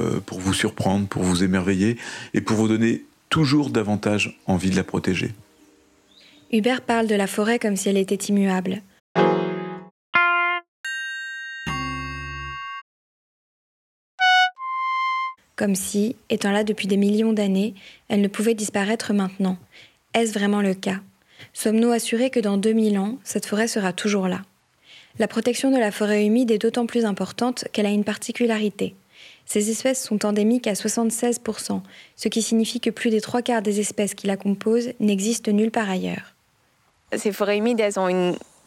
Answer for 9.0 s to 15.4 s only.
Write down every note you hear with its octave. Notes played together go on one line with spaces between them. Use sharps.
E3 F#3 A#3 G#4 C5
F4
G6 A#6 F7
C#2 C4 C#6 C7 F7
F#5
C6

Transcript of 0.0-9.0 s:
pour vous surprendre, pour vous émerveiller et pour vous donner toujours davantage envie de la protéger. Hubert parle de la forêt comme si elle était immuable,